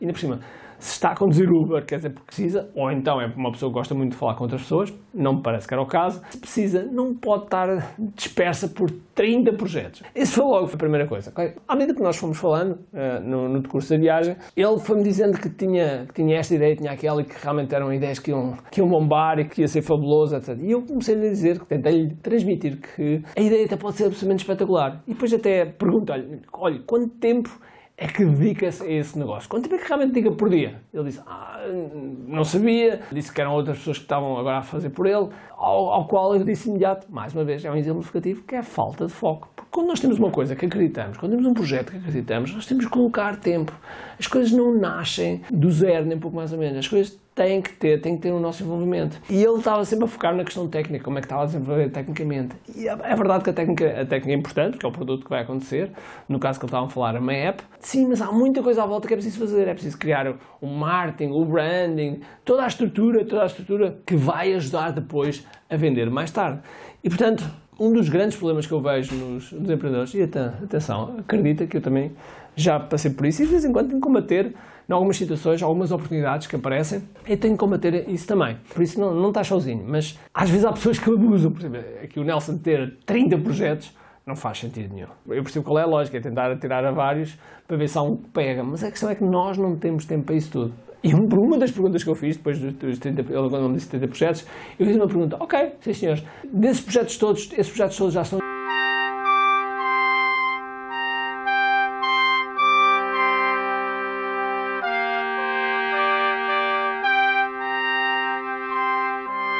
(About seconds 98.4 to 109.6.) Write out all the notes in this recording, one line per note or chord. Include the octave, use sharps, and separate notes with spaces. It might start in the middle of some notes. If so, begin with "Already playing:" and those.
Already playing: C4 G4
A#5
D6
C6
C4 G4
A#5
G5
C6
G3 C4 G4 D6
C6
A#3 G4 F5
C5
D5
D5
C4 G4 G5
A#5
C6
G3 C4 G4 C6